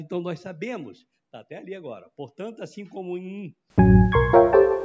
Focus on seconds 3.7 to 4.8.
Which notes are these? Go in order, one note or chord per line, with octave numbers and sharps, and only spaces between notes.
A1 F#2 F#3 G#5
B1 A#4 C6 C#6 G#6
F4 A#4 C#5 E5 F5 G5
G4 A4 C5 C#5 G5 A5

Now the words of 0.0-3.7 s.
Então nós sabemos, está até ali agora, portanto, assim como em um